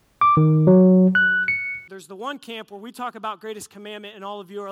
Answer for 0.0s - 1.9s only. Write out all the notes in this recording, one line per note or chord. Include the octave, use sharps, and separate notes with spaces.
D6
D#3
F#3
F#6
C#7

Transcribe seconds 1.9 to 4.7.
There's the one camp where we talk about greatest commandment, and all of you are